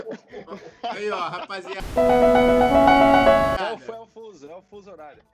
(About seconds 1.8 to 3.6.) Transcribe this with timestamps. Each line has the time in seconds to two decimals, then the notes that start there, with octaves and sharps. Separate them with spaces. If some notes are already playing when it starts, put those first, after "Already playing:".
1.97 B3 E5
2.09 F#5
2.22 E5
2.35 F#5
2.48 E5
2.61 F#5
2.70 C#4 E5
2.87 F#5
3.01 E5
3.14 F#5
3.26 C#5 E5